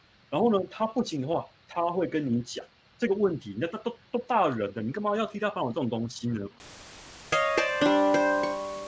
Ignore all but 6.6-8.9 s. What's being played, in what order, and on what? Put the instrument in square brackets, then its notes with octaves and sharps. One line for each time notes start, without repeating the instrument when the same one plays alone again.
[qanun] C#5 D#5 F5
C5 D5 A5
G3 D4
C5
C#6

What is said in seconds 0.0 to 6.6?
然后呢，他不行的话，他会跟你讲这个问题。那他都都大人了，你干嘛要替他烦恼这种东西呢？